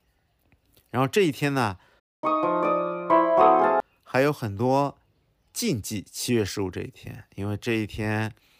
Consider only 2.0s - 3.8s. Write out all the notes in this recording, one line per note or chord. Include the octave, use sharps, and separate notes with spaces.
D#4 C#6 D#6
F3
D5 D#6
E4 C5 B5 C#6
F#3 C4 A4 D#6
G#4 F5 A5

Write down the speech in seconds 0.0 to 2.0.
然后这一天呢